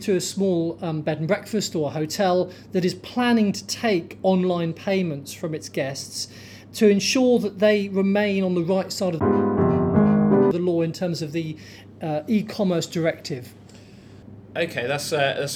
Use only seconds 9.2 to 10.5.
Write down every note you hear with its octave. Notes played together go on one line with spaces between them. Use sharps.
G#2 G3 B3 F4
G1 F2 C3
G#1 G#2 D#3 G#3
C3 G3 B3 D4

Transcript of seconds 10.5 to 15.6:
the law in terms of the uh, e commerce directive? Okay, that's a, that's